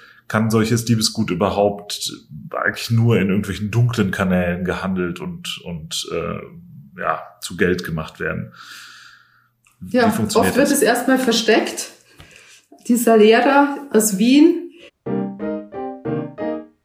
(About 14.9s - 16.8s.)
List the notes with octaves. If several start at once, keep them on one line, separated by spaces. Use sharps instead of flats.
C3 G3 A#3 D4 G4
G#3 D#4 A#4 D#5
C4 G4 D5
C3 D#3 A#3 D4
A#3 D#4 G#4 D#5